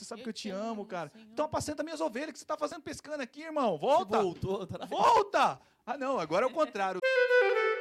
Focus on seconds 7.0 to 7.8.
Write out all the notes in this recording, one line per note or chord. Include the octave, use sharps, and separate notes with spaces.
C5
B4
B4
G4
B4
A4